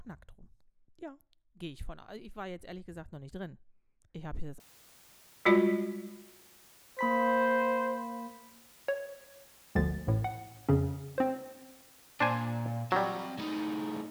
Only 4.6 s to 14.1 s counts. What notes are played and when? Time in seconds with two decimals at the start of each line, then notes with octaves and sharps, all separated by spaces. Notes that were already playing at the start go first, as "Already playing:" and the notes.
5.45 G3 G#3 F4 F#4 D5
6.99 A#3 C5 B5 B6
8.88 C#5
9.75 G1 D2 D3 F3 A6
10.07 A1 A2
10.24 F#5
10.69 F2 C#3 C#4
11.18 C4 C5
12.20 A#2 D4 C5 G#5
12.92 F#3 G3 C4 A5
13.39 A2 D#4